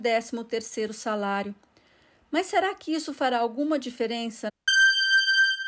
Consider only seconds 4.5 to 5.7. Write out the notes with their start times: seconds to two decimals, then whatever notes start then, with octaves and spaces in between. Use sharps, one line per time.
4.68 G6